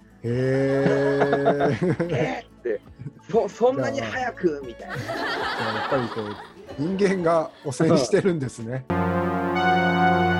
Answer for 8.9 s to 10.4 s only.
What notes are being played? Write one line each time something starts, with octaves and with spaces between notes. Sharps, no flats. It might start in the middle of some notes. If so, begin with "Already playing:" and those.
Already playing: F#2 F3
F#5